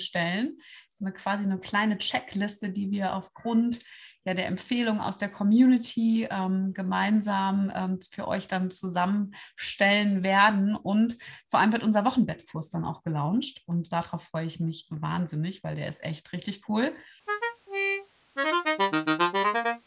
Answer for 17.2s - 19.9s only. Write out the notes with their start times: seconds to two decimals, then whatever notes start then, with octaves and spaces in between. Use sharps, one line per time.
17.28 G#4
17.42 A#4
17.70 G4
18.38 C#4
18.44 D#4
18.52 F4
18.66 D#4
18.80 G3
18.93 D#3
19.07 D#3
19.20 F3
19.34 G3
19.44 G#3
19.54 A#3
19.65 A#3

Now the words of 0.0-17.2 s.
stellen. So eine quasi eine kleine Checkliste, die wir aufgrund ja, der Empfehlung aus der Community ähm, gemeinsam ähm, für euch dann zusammenstellen werden. Und vor allem wird unser Wochenbettkurs dann auch gelauncht. Und darauf freue ich mich wahnsinnig, weil der ist echt richtig cool.